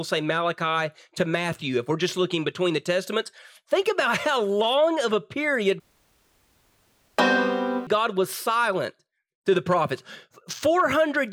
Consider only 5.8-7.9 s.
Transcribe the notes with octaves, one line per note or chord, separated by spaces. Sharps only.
G3 B3 C4 F#4